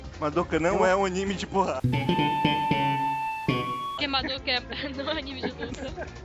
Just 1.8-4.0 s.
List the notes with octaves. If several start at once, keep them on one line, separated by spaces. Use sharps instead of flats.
B2
C#3 A5
G#5
F3 A5
D3
D3
C#3
B2 C#6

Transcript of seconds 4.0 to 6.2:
Queimador que é não é anime de luta.